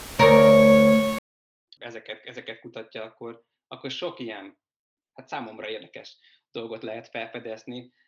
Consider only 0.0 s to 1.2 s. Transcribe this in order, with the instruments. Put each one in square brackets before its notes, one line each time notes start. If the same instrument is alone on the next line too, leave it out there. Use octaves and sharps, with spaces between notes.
[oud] D2 A#4 [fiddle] C#5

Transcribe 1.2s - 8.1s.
ezeket, ezeket kutatja, akkor, akkor sok ilyen, hát számomra érdekes dolgot lehet felfedezni,